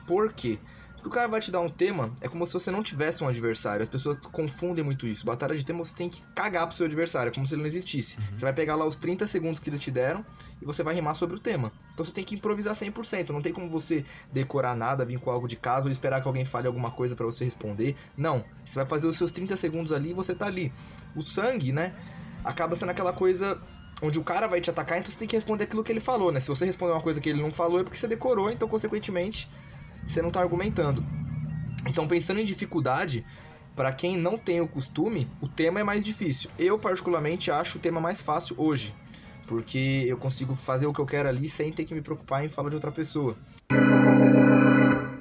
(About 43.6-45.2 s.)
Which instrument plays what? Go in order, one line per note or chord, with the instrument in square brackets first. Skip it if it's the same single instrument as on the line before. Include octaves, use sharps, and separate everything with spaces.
[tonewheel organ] C3 G#3 C4 D4 B4